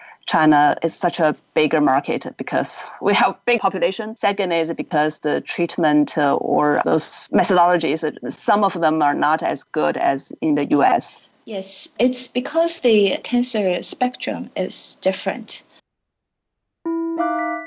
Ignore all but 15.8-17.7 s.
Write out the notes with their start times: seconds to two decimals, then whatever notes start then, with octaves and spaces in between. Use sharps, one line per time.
16.86 E4
17.17 D#4 E5 F5 D6 F#6
17.39 B6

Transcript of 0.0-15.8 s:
China is such a bigger market because we have big population. Second is because the treatment uh, or those methodologies, some of them are not as good as in the U.S. Yes, it's because the cancer spectrum is different